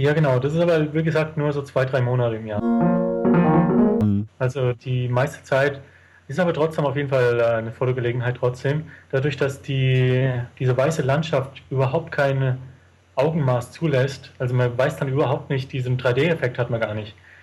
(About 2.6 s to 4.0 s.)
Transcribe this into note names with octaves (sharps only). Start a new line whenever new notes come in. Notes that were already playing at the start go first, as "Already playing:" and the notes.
Already playing: A#3 F4 A#4 C#5 F5
F3
F#3
F3
D#3
F3
F#3
G#3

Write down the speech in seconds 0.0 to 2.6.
Ja, genau. Das ist aber, wie gesagt, nur so zwei, drei Monate im Jahr.